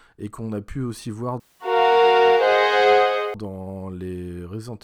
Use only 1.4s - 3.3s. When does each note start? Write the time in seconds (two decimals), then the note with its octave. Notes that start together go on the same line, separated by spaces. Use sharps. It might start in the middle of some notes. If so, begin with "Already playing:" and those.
1.65 F#4 A#4 F5
2.40 G#4 C5 D#5 F#5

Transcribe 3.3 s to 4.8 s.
dans les Resident